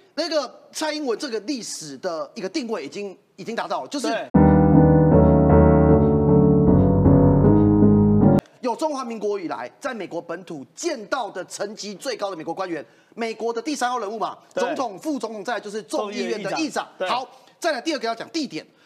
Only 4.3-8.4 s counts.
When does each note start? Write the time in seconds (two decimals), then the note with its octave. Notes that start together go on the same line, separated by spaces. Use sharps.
4.34 D#2 D#3 G3 B3 D4
4.72 D#2 D#3 G3 B3 D4
5.11 D#2 D#3 F#3 A3 C#4
5.49 D#2 D#3 F#3 A3 C#4
5.89 F#2 D3 F#3 A3
6.28 F#2 D3 F#3 A3
6.66 G1 F#2 C#3 F#3 B3
7.05 G1 F#2 C#3 F#3 B3
7.44 G#2 D#3 G#3
7.82 G#2 D#3 G#3
8.21 D3 G3 A#3 C#4 F4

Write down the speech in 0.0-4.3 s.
那个蔡英文这个历史的一个定位已经已经达到了，就是